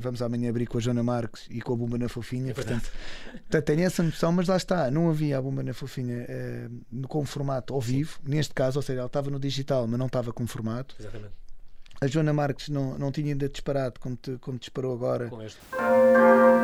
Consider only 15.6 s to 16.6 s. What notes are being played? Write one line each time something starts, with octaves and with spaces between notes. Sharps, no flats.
C5
A#2 F4 A#4
F3 A#3 G4 C5
G4
A#4
C5